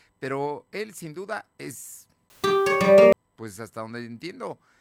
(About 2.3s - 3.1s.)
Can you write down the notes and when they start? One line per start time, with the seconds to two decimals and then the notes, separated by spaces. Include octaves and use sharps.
2.44 G4
2.66 C#5
2.81 G3
2.98 A#3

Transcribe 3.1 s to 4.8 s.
pues hasta donde entiendo,